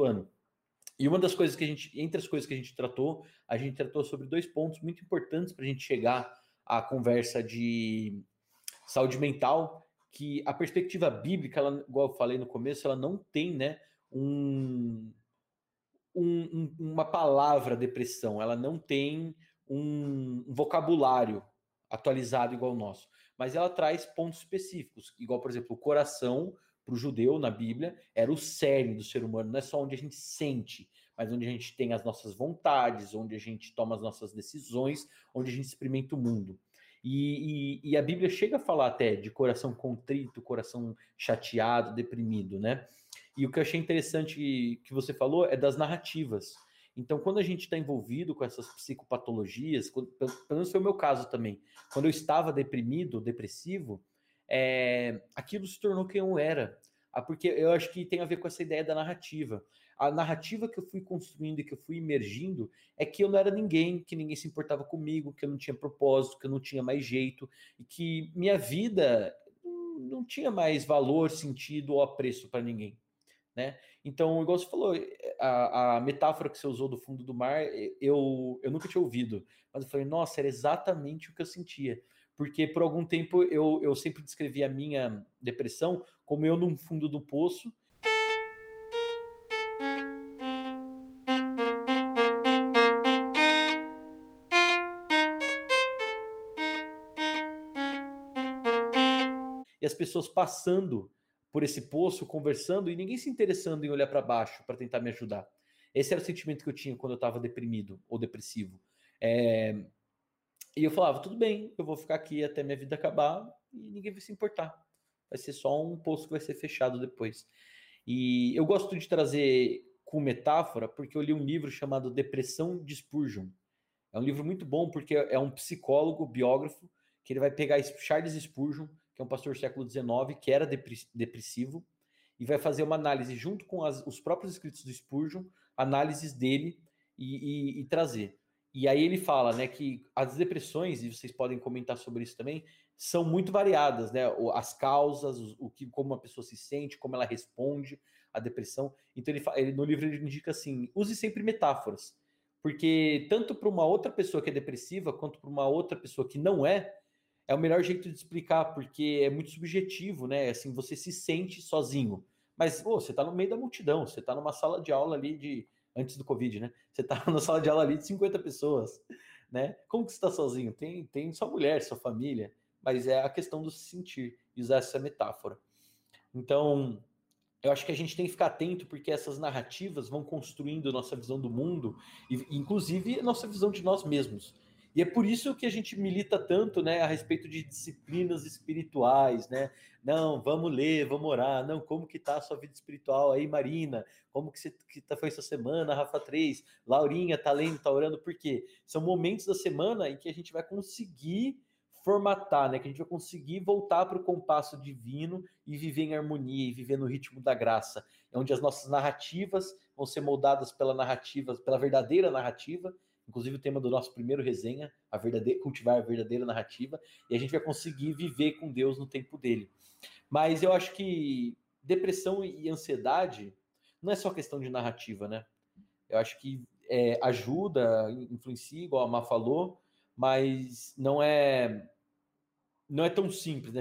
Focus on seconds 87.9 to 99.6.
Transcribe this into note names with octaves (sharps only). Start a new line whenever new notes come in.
A4
A#4
A4
C#4
C4
C4
A#3
C4
A#3
C4
A#3
C4
D#4
F4
D#4
C#5
C5
A4
D#4
D#4
C#4
C4
A#3
C4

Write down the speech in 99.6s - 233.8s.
e as pessoas passando por esse poço, conversando e ninguém se interessando em olhar para baixo para tentar me ajudar. Esse era o sentimento que eu tinha quando eu estava deprimido ou depressivo. É... E eu falava, tudo bem, eu vou ficar aqui até minha vida acabar e ninguém vai se importar. Vai ser só um poço que vai ser fechado depois. E eu gosto de trazer com metáfora porque eu li um livro chamado Depressão de Spurgeon é um livro muito bom porque é um psicólogo, biógrafo, que ele vai pegar Charles Spurgeon, que é um pastor do século XIX, que era depressivo, e vai fazer uma análise junto com as, os próprios escritos do Spurgeon, análises dele e, e, e, trazer. E aí ele fala, né, que as depressões, e vocês podem comentar sobre isso também, são muito variadas, né? As causas, o, que, como uma pessoa se sente, como ela responde à depressão. Então ele, ele no livro ele indica assim: use sempre metáforas. Porque tanto para uma outra pessoa que é depressiva, quanto para uma outra pessoa que não é, é o melhor jeito de explicar, porque é muito subjetivo, né? Assim, você se sente sozinho. Mas você está no meio da multidão, você está numa sala de aula ali de. Antes do Covid, né? Você está na sala de aula ali de 50 pessoas, né? Como que você está sozinho? Tem, tem sua mulher, sua família, mas é a questão do se sentir, usar essa metáfora. Então, eu acho que a gente tem que ficar atento porque essas narrativas vão construindo nossa visão do mundo e inclusive nossa visão de nós mesmos. E é por isso que a gente milita tanto, né, a respeito de disciplinas espirituais, né? Não, vamos ler, vamos orar. Não, como que tá a sua vida espiritual aí, Marina? Como que, você, que tá, foi essa semana, Rafa 3? Laurinha tá lendo, tá orando, por quê? São momentos da semana em que a gente vai conseguir formatar, né? Que a gente vai conseguir voltar para o compasso divino e viver em harmonia e viver no ritmo da graça, é onde as nossas narrativas vão ser moldadas pela narrativa, pela verdadeira narrativa, inclusive o tema do nosso primeiro resenha, a verdadeira, cultivar a verdadeira narrativa, e a gente vai conseguir viver com Deus no tempo dele. Mas eu acho que depressão e ansiedade não é só questão de narrativa, né? Eu acho que é, ajuda, influencia, igual a Má falou, mas não é não é tão simples, né?